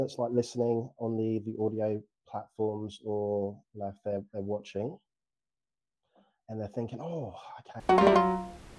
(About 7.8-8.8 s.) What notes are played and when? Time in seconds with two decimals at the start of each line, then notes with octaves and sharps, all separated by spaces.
7.89 F#3 F#4
7.98 G3 F4
8.07 E4
8.12 F#3 F4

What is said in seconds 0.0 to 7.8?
that's like listening on the the audio platforms or you know if they're they're watching and they're thinking, oh, okay,